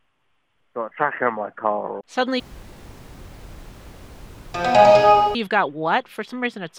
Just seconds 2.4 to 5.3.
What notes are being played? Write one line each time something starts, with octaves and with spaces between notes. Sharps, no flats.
F3
B3
G#3
D#4
G#4